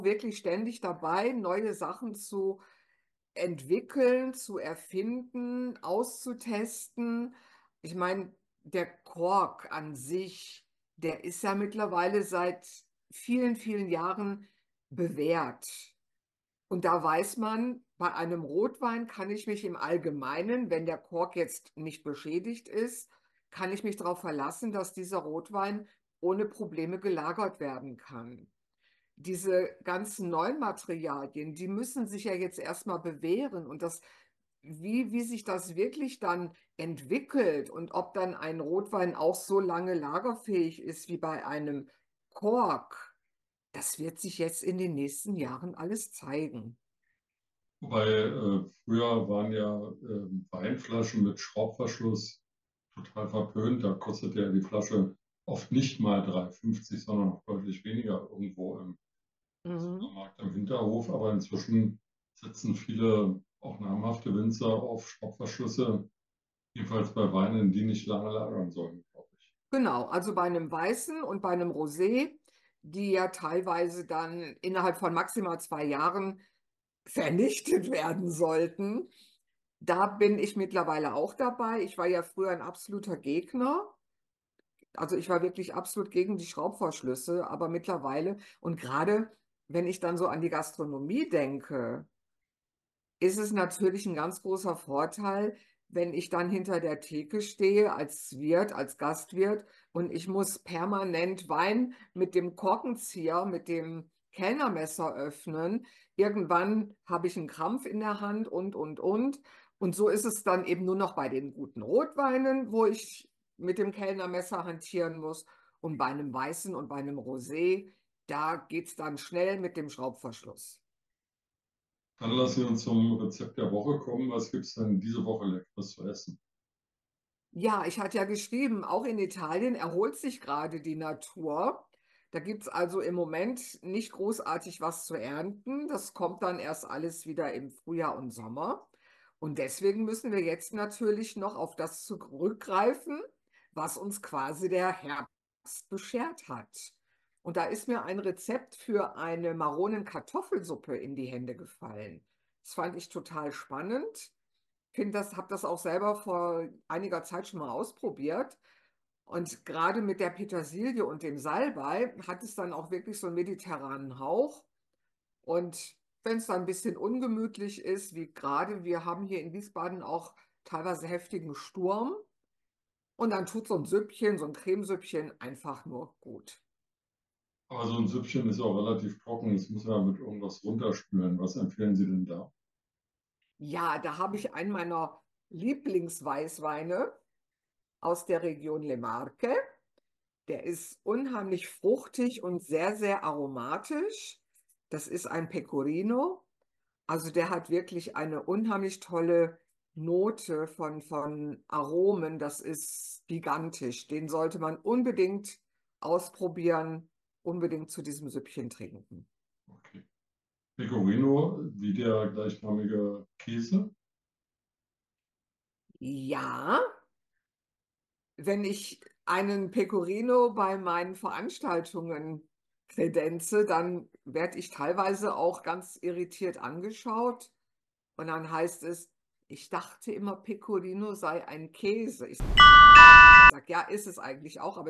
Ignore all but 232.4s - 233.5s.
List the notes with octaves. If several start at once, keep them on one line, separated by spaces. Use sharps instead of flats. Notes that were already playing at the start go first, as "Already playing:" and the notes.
D6 F#6 B6 F#7
B5 F#6 A6 E7
B6 E7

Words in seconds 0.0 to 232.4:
wirklich ständig dabei, neue Sachen zu entwickeln, zu erfinden, auszutesten. Ich meine, der Kork an sich, der ist ja mittlerweile seit vielen, vielen Jahren bewährt. Und da weiß man, bei einem Rotwein kann ich mich im Allgemeinen, wenn der Kork jetzt nicht beschädigt ist, kann ich mich darauf verlassen, dass dieser Rotwein ohne Probleme gelagert werden kann diese ganzen neuen Materialien, die müssen sich ja jetzt erstmal bewähren und das, wie, wie sich das wirklich dann entwickelt und ob dann ein Rotwein auch so lange lagerfähig ist wie bei einem Kork, das wird sich jetzt in den nächsten Jahren alles zeigen. Wobei äh, früher waren ja äh, Weinflaschen mit Schraubverschluss total verpönt. Da kostete ja die Flasche oft nicht mal 3,50, sondern noch deutlich weniger irgendwo im Mhm. Supermarkt am Hinterhof, aber inzwischen setzen viele auch namhafte Winzer auf Schraubverschlüsse, jedenfalls bei Weinen, die nicht lange lagern sollen, glaube ich. Genau, also bei einem Weißen und bei einem Rosé, die ja teilweise dann innerhalb von maximal zwei Jahren vernichtet werden sollten. Da bin ich mittlerweile auch dabei. Ich war ja früher ein absoluter Gegner. Also ich war wirklich absolut gegen die Schraubverschlüsse, aber mittlerweile und gerade wenn ich dann so an die Gastronomie denke, ist es natürlich ein ganz großer Vorteil, wenn ich dann hinter der Theke stehe als Wirt, als Gastwirt und ich muss permanent Wein mit dem Korkenzieher, mit dem Kellnermesser öffnen. Irgendwann habe ich einen Krampf in der Hand und, und, und. Und so ist es dann eben nur noch bei den guten Rotweinen, wo ich mit dem Kellnermesser hantieren muss. Und bei einem Weißen und bei einem Rosé da geht es dann schnell mit dem Schraubverschluss. Dann lassen wir uns zum Rezept der Woche kommen. Was gibt es denn diese Woche Leckeres zu essen? Ja, ich hatte ja geschrieben, auch in Italien erholt sich gerade die Natur. Da gibt es also im Moment nicht großartig was zu ernten. Das kommt dann erst alles wieder im Frühjahr und Sommer. Und deswegen müssen wir jetzt natürlich noch auf das zurückgreifen, was uns quasi der Herbst beschert hat. Und da ist mir ein Rezept für eine Maronenkartoffelsuppe in die Hände gefallen. Das fand ich total spannend. Finde das, habe das auch selber vor einiger Zeit schon mal ausprobiert. Und gerade mit der Petersilie und dem Salbei hat es dann auch wirklich so einen mediterranen Hauch. Und wenn es dann ein bisschen ungemütlich ist, wie gerade, wir haben hier in Wiesbaden auch teilweise heftigen Sturm. Und dann tut so ein Süppchen, so ein Cremesüppchen einfach nur gut. Aber so ein Süppchen ist auch relativ trocken. Das muss man mit irgendwas runterspülen. Was empfehlen Sie denn da? Ja, da habe ich einen meiner Lieblingsweißweine aus der Region Le Marche. Der ist unheimlich fruchtig und sehr, sehr aromatisch. Das ist ein Pecorino. Also der hat wirklich eine unheimlich tolle Note von, von Aromen. Das ist gigantisch. Den sollte man unbedingt ausprobieren unbedingt zu diesem Süppchen trinken. Okay. Pecorino, wie der gleichnamige Käse? Ja, wenn ich einen Pecorino bei meinen Veranstaltungen kredenze, dann werde ich teilweise auch ganz irritiert angeschaut. Und dann heißt es, ich dachte immer, Pecorino sei ein Käse. Ich